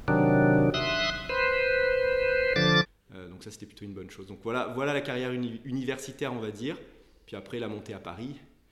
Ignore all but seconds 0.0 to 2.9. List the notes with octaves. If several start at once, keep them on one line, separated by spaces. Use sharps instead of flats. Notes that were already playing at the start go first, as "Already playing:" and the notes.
C3 D#3 F#3 D4
E5 C6 D#6 F#6
B4 C5
D3 F3 D6 A6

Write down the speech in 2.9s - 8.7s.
donc ça c'était plutôt une bonne chose. Donc voilà, voilà la carrière universitaire on va dire, puis après la montée à Paris,